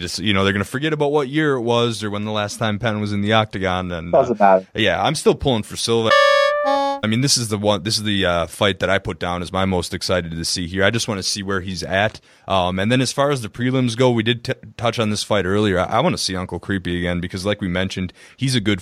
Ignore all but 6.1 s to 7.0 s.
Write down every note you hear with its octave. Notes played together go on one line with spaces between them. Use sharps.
C#5 D5
C#4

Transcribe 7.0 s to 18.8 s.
I mean, this is the one. This is the uh, fight that I put down as my most excited to see here. I just want to see where he's at. Um, and then as far as the prelims go, we did t- touch on this fight earlier. I, I want to see Uncle Creepy again because, like we mentioned, he's a good